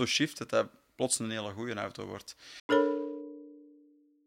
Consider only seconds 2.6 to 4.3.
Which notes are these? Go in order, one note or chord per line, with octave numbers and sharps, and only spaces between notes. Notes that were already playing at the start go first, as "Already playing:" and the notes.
D4 A4 A#4 C#5 B5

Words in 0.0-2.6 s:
shift dat dat plots een hele goede auto wordt.